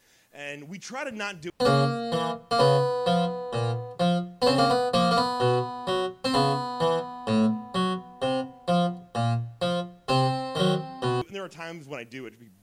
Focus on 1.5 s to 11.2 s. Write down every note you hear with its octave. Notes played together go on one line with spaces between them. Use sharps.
B3
C#3 A#3
E3
A#3
C#3 B3
F3
A#2
F3
B3
C#3 C4
A#3
B3
F3 A#3
A#3
B3
B2
F#3
C4
C#3 B3
E3
A2
F#3
C3
F3
A#2
F3
C3 C4
D#3 F#3
B2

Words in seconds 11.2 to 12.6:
It. And there are times when I do it